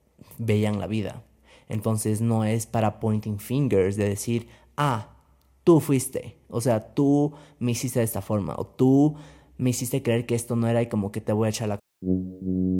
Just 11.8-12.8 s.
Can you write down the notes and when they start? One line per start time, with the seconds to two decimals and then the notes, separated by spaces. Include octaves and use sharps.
12.03 F#2
12.41 F#2